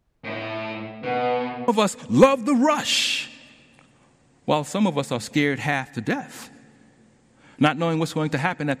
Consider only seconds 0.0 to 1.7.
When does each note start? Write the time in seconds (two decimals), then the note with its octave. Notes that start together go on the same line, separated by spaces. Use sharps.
0.24 A2 E4
1.03 B2 B3